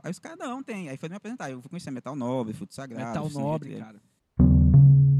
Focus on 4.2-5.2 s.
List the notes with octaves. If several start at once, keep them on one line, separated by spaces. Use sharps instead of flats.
D#2 C#3 F#3 B3
C#3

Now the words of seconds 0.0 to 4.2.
Aí os caras, não, tem. Aí foi me apresentar. Eu fui conhecer Metal Nobre, Fruto Sagrado. Metal nobre, G3, cara.